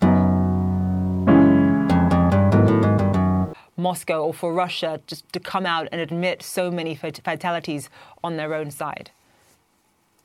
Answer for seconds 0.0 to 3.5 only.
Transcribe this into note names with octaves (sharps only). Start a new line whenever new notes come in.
F#2 C#3 F#3 B3 D#4
C#3 E3 G#3 C#4 E4
F2
F2
G2
G#2 D#3 F#3 B3 E4 A4
A2
G#2
G2
F#2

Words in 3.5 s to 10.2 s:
Moscow or for Russia just to come out and admit so many fatalities on their own side?